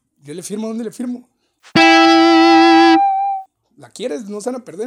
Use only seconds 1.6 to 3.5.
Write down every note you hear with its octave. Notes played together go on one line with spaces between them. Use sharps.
E4 G5